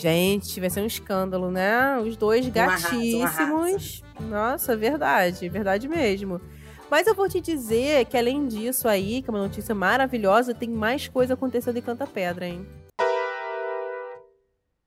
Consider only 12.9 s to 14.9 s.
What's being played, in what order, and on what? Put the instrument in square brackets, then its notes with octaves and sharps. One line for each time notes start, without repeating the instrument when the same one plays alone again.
[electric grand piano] G4 A#4 B4 E5 A#5 B5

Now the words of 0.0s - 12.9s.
gente, vai ser um escândalo, né? Os dois Um arraso, um gatíssimos. Nossa, verdade, verdade mesmo. Mas eu vou te dizer que além disso aí, que é uma notícia maravilhosa, tem mais coisa acontecendo em Canta Pedra, hein?